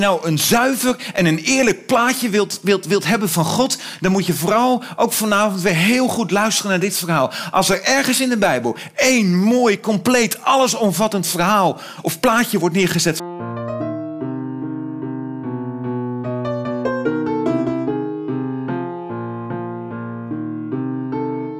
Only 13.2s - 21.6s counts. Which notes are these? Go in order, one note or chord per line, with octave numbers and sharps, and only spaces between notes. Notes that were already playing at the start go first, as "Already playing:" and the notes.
Already playing: F3
A#2
D5
D#5
D#3 E5
C3
D#3
C3
B2
B2
B2 D#5
D5
B2 D5
C5
D#3 A#4
A4
C3 E4
E4
D#3 G#4
C3
F3
A#2
F3
A#2
D#3
C3
D#3 A4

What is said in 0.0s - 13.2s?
nou een zuiver en een eerlijk plaatje wilt, wilt, wilt hebben van God, dan moet je vooral ook vanavond weer heel goed luisteren naar dit verhaal. Als er ergens in de Bijbel één mooi, compleet, allesomvattend verhaal of plaatje wordt neergezet